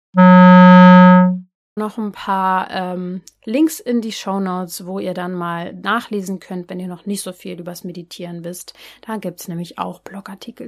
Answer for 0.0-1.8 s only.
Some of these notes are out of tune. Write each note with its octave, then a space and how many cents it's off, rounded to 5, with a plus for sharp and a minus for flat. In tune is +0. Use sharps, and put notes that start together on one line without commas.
F#3 -30